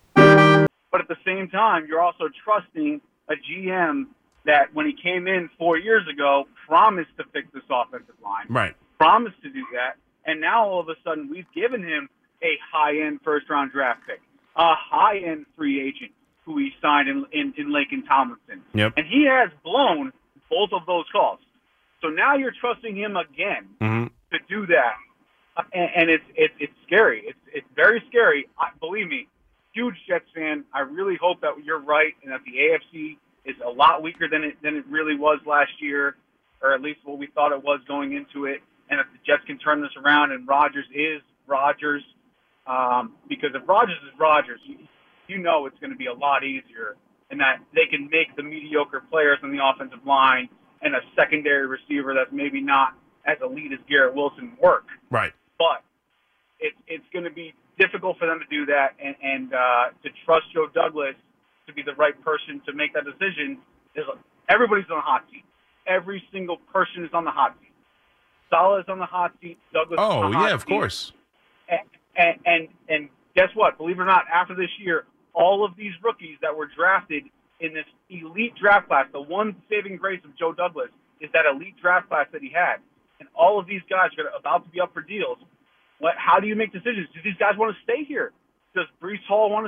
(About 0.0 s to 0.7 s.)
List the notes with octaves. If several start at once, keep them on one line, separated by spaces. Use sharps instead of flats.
D#3 G3 D4 G4 G5
G4 G5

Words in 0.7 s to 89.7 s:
But at the same time, you're also trusting a GM that, when he came in four years ago, promised to fix this offensive line, right. promised to do that, and now all of a sudden we've given him a high-end first-round draft pick, a high-end free agent who he signed in in, in Laken Tomlinson, Yep. and he has blown both of those calls. So now you're trusting him again hmm to do that, and, and it's it's it's scary. It's it's very scary. I, believe me, huge Jets fan. I really hope that you're right and that the AFC is a lot weaker than it than it really was last year, or at least what we thought it was going into it. And if the Jets can turn this around and Rodgers is Rodgers, um, because if Rodgers is Rodgers, you, you know it's going to be a lot easier, and that they can make the mediocre players on the offensive line and a secondary receiver that's maybe not as elite as Garrett Wilson work. Right. But it's it's going to be difficult for them to do that, and, and uh, to trust Joe Douglas to be the right person to make that decision. Is everybody's on the hot seat. Every single person is on the hot seat. Salah is on the hot seat. Douglas. is Oh on the hot yeah, of seat. course. And, and and guess what? Believe it or not, after this year, all of these rookies that were drafted in this elite draft class, the one saving grace of Joe Douglas is that elite draft class that he had, and all of these guys are about to be up for deals. What? How do you make decisions? Do these guys want to stay here? Does Breece Hall want